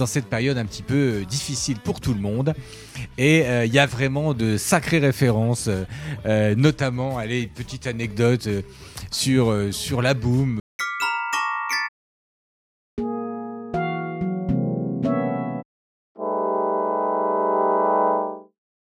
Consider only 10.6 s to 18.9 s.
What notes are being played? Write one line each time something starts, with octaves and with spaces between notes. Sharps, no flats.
D6 F6 B6 C#7
A#5 B5 F6 E7
A5 C#6 D6 A#6 E7
A6 B6 C#7 D7
A#3 G#4
E3 F#4 F5
F#3
C3 E3 G#3 A#3 C4
A#3 B3 C#4 C#5 E5
G3 A3 D#4 G4 G#4 B4